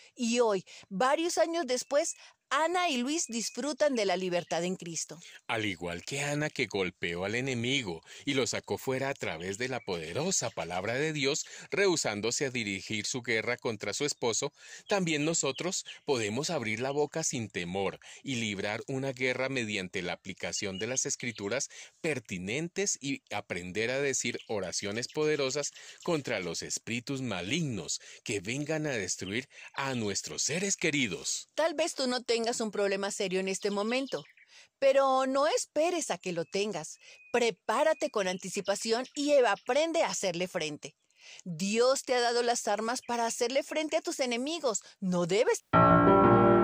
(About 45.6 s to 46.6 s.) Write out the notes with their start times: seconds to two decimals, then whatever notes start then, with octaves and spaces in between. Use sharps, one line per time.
45.73 A#1
45.90 A#1
46.07 G3
46.24 A#2